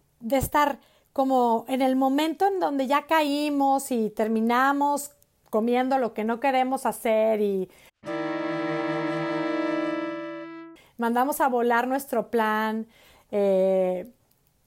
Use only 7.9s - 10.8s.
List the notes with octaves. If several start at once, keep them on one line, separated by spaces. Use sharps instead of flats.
D#3 F3 A#3 D#4 E4 D5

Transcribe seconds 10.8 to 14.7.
mandamos a volar nuestro plan, eh,